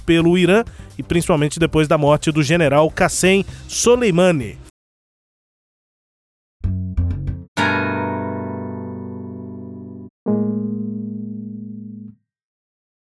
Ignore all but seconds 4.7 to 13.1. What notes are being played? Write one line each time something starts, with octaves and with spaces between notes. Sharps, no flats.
F#2
F2
F#1
F2
G2 B2 A3 A#4 G#5 A#5
A2 G#3 A#3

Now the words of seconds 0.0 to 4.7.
pelo Irã e principalmente depois da morte do general Qassem Soleimani.